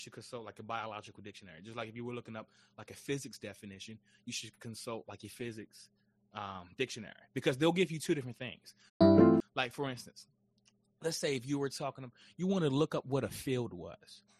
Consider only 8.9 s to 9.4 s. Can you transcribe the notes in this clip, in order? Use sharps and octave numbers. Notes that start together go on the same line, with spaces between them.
G2 E4
E3 A3 C4 F4